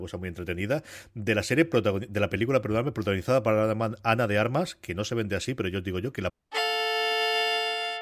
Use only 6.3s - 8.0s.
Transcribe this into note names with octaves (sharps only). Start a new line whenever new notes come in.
A4 F5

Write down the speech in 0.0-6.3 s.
cosa muy entretenida. De la serie, de la película, perdóname, protagonizada por Ana de Armas, que no se vende así, pero yo digo yo que la